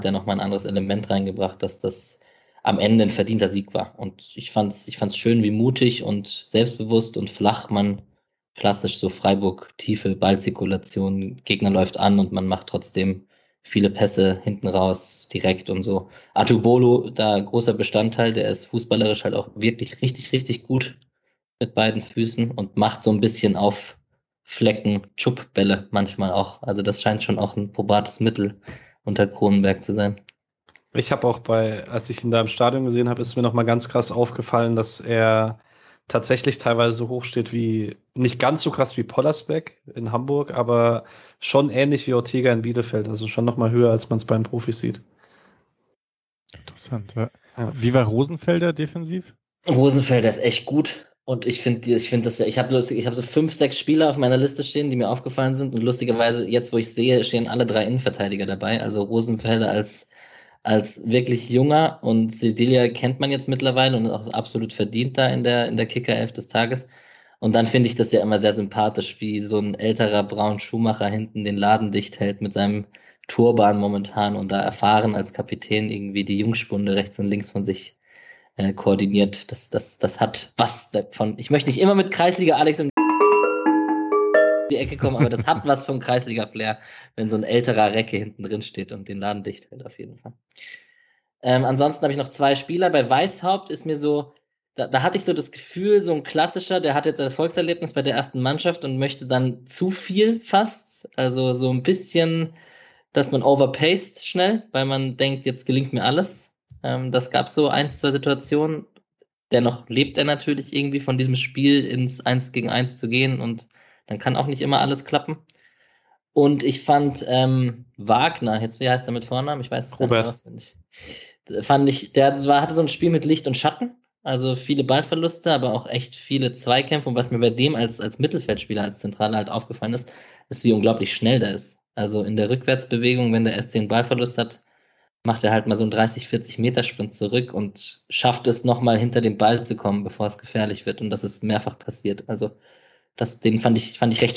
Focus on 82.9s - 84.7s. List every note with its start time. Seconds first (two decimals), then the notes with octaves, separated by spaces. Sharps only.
82.97 D#4 B5
83.09 B5
83.20 G#4 B5
83.32 B5
83.43 B4
83.66 D#4
83.89 D#4
84.12 G#4
84.34 B4 D#5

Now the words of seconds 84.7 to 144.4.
die Ecke kommen, aber das hat was vom Kreisliga Flair, wenn so ein älterer Recke hinten drin steht und den Laden dicht hält, auf jeden Fall. Ähm, ansonsten habe ich noch zwei Spieler. Bei Weißhaupt ist mir so, da, da hatte ich so das Gefühl, so ein klassischer, der hat jetzt ein Erfolgserlebnis bei der ersten Mannschaft und möchte dann zu viel fast. Also so ein bisschen, dass man overpaced schnell, weil man denkt, jetzt gelingt mir alles. Ähm, das gab so ein, zwei Situationen. Dennoch lebt er natürlich irgendwie von diesem Spiel ins Eins gegen Eins zu gehen und dann kann auch nicht immer alles klappen. Und ich fand ähm, Wagner, jetzt wie heißt er mit Vornamen? Ich weiß es Robert. nicht auswendig. Fand ich, der war, hatte so ein Spiel mit Licht und Schatten, also viele Ballverluste, aber auch echt viele Zweikämpfe. Und was mir bei dem als, als Mittelfeldspieler, als Zentraler halt aufgefallen ist, ist, wie unglaublich schnell der ist. Also in der Rückwärtsbewegung, wenn der SC einen Ballverlust hat, macht er halt mal so einen 30, 40 Meter Sprint zurück und schafft es nochmal hinter den Ball zu kommen, bevor es gefährlich wird. Und das ist mehrfach passiert. Also das, den fand ich, fand ich recht